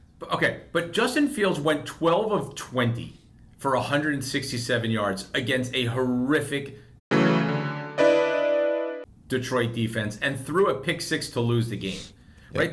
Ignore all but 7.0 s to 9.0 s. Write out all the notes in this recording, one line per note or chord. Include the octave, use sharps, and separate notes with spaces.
C#3 E3 F#3 A3
D3
D4 E4 B4 D5 D#5